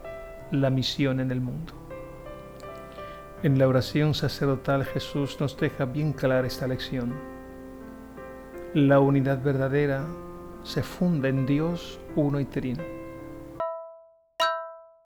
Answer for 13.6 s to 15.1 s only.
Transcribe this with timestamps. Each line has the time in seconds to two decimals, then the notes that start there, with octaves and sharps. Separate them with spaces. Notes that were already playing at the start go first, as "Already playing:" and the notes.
Already playing: E5 B5 E6
14.40 E5 B5 E6 G6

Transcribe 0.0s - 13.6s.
la misión en el mundo. En la oración sacerdotal Jesús nos deja bien clara esta lección. La unidad verdadera se funda en Dios uno y trino.